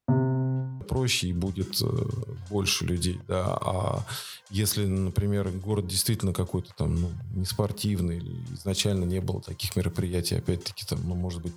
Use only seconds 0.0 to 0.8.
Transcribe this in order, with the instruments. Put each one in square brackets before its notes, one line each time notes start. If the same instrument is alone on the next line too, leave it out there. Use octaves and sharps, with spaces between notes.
[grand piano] C3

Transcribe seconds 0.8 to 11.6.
проще и будет э, больше людей, да, а если, например, город действительно какой-то там, ну, не спортивный, изначально не было таких мероприятий, опять-таки, там, ну, может быть,